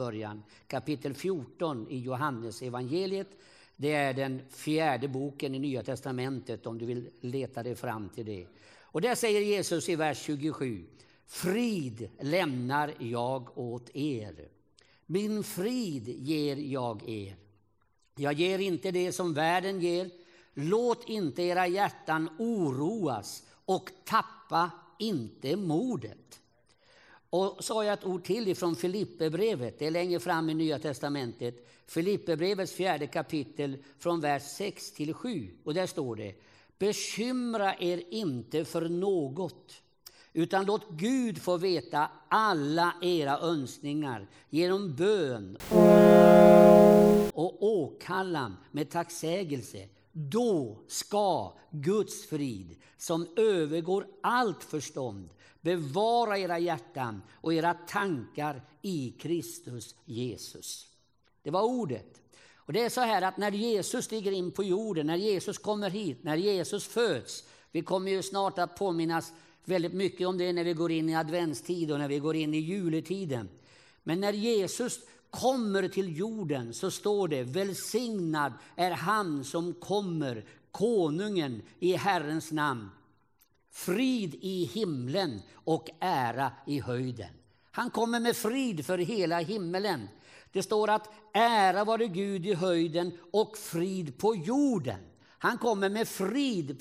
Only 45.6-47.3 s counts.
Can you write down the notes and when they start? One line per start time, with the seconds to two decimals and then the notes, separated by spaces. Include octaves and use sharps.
45.73 F3 G#3